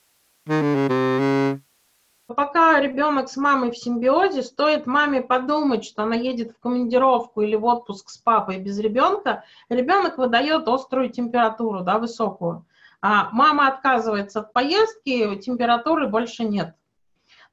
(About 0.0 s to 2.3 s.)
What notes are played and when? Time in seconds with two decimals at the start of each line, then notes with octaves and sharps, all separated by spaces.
0.49 D#3
0.62 D3
0.75 C#3
0.89 C3
1.19 C#3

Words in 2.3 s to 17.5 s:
пока ребенок с мамой в симбиозе, стоит маме подумать, что она едет в командировку или в отпуск с папой без ребенка, ребенок выдает острую температуру, да, высокую. А мама отказывается от поездки, температуры больше нет.